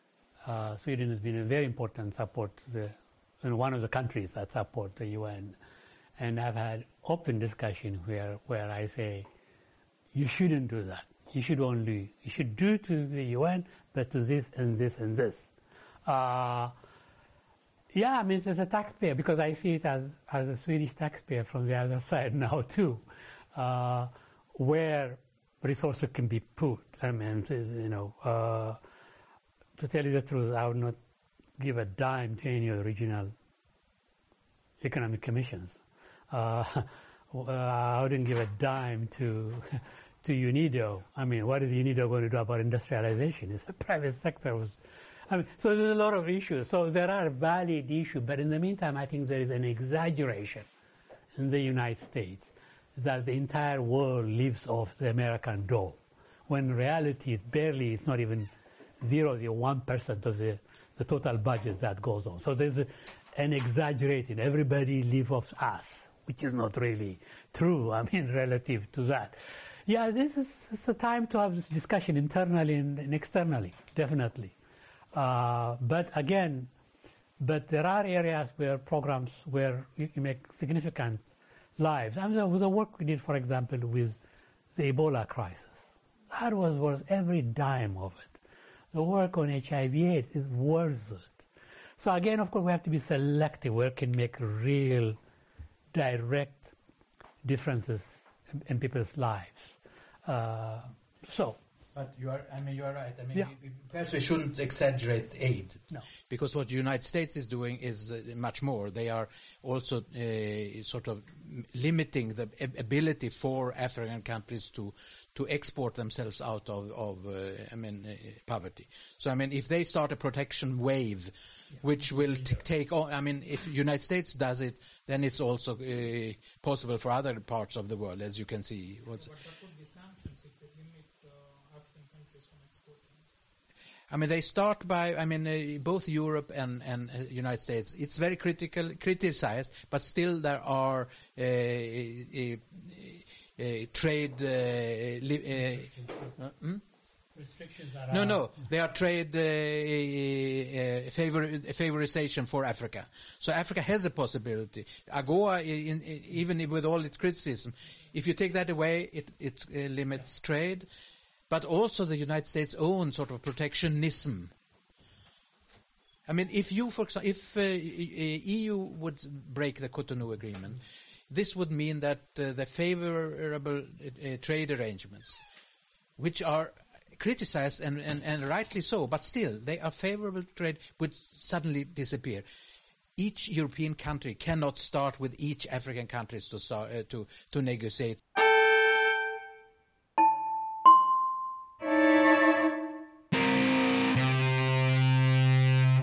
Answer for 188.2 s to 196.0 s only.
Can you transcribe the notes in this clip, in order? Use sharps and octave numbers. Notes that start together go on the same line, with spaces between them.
A4 G5
A5
C6
D#4 E4 C#5 D5 E5 A5
C4 A#4
C3